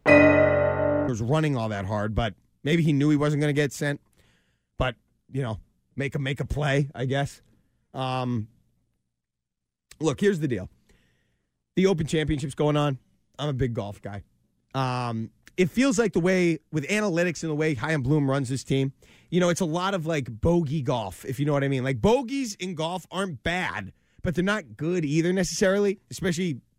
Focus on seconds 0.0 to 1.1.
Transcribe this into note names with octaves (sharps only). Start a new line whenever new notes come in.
F#1 D4 D#5 B6 D#7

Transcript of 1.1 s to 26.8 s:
was running all that hard, but maybe he knew he wasn't going to get sent. But, you know, make a make a play, I guess. Um, look, here's the deal. The Open Championship's going on. I'm a big golf guy. Um, it feels like the way with analytics and the way Chaim Bloom runs this team, you know, it's a lot of like bogey golf, if you know what I mean. Like bogeys in golf aren't bad, but they're not good either necessarily, especially